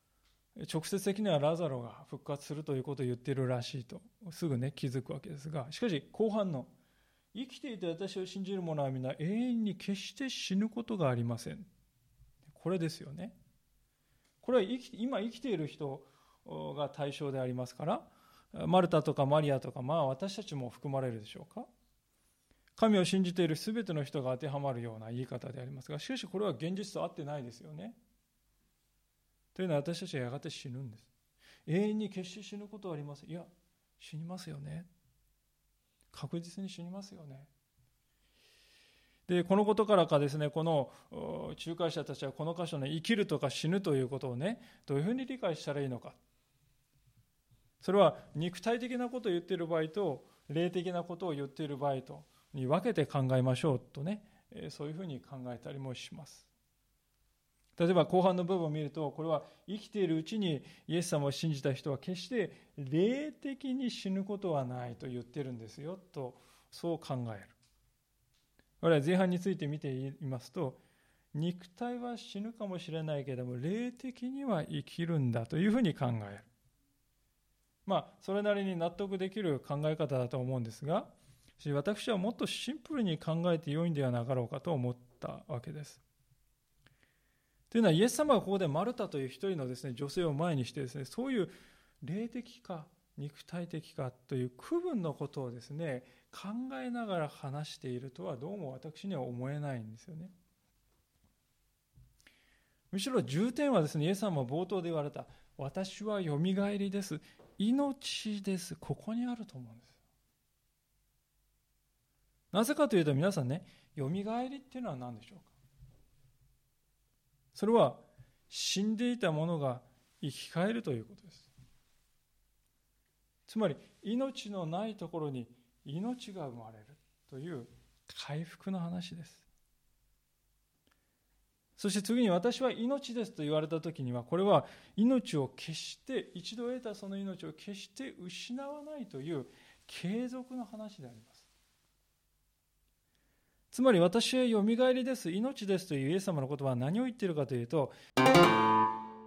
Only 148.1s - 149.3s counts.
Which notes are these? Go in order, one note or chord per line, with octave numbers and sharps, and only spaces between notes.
C3
C4
F3
A2